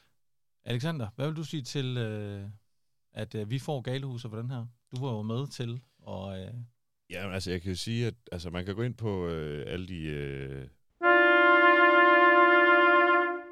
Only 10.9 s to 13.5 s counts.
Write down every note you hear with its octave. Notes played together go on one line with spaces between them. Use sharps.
D4 E4 F4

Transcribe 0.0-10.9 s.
Alexander, hvad vil du sige til, øh, at øh, vi får galehuset for den her? Du var jo med til, og... Øh... Ja, altså jeg kan jo sige, at altså, man kan gå ind på øh, alle de øh,